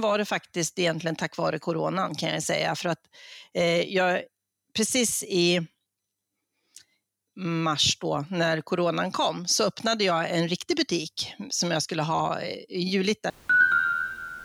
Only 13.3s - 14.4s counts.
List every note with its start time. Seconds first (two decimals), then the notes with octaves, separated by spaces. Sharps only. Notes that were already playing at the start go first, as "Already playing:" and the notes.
13.49 F#6
13.61 G6
13.72 F6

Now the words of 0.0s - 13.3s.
var det faktiskt egentligen tack vare coronan kan jag säga. För att eh, jag precis i mars då, när coronan kom, så öppnade jag en riktig butik som jag skulle ha eh, i Julita,